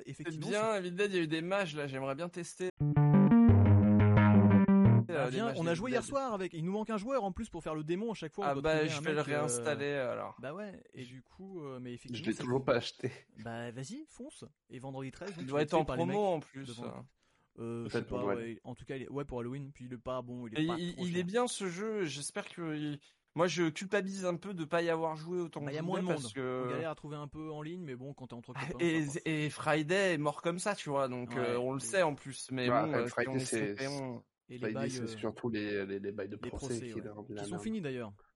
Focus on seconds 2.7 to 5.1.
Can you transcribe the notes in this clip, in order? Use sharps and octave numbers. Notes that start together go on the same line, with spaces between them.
D3
D3
G3
A#3
G2
G#2
G#2
G#2
G#2
G3
G3
G3
A#2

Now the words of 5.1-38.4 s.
bah, euh, les viens, mages on a joué hier Dead. soir avec. Il nous manque un joueur en plus pour faire le démon à chaque fois. Ah bah je vais le euh, réinstaller alors. Bah ouais. Et du coup, euh, mais Je effectivement. l'ai ça- toujours pas acheté. Bah vas-y, fonce. Et vendredi 13. donc, Il doit être en promo en plus. devant- Euh, je sais Peut-être pour pas, Noël. ouais. En tout cas, est- ouais pour Halloween. Puis il est pas bon. Il est pas il, il est bien ce jeu, j'espère que... Moi je culpabilise un peu de pas y avoir joué autant Bah, que y a moins de monde. parce On que... galère à trouver un peu en ligne, mais bon, quand t'es entre copains. Et, et Friday est mort comme ça, tu vois, donc Ouais, euh, on le sait en plus. Mais Ouais, bon, après, euh, Friday, on est c'est- secret, on- Et les Friday, bails, c'est euh, surtout les, les, les bails de les procès, procès, qui ouais. qui sont finis d'ailleurs.